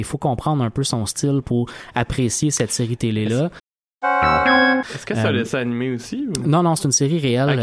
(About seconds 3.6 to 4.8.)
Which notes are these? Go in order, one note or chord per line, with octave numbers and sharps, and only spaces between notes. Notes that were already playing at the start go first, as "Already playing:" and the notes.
C#4 C5 F#5
D#2 E6
C4 G#6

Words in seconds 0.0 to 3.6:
faut comprendre un peu son style pour apprécier cette série télé là.